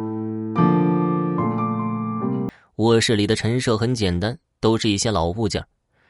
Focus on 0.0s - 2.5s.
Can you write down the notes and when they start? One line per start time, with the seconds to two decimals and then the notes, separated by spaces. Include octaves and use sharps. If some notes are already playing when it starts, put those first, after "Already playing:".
Already playing: A2 A3
0.56 D3 F3 A#3 D6
1.38 A#2 A3 C6
1.58 D6
1.79 C6
2.20 C3 G3 A#3